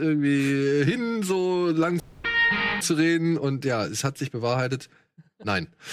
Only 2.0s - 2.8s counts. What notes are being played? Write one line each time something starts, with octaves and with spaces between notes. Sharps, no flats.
A#4
G#3 A#4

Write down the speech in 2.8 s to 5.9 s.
zu reden? Und ja, es hat sich bewahrheitet. Nein.